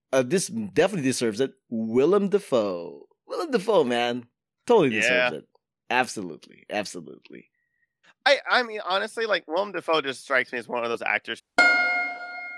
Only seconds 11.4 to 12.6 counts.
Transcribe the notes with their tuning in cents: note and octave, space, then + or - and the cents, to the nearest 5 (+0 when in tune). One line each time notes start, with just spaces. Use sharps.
F5 +35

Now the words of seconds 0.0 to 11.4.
uh, this definitely deserves it. Willem Dafoe. Willem Dafoe, man, totally deserves Yeah. it. Absolutely, absolutely. I, I mean, honestly, like Willem Dafoe just strikes me as one of those actors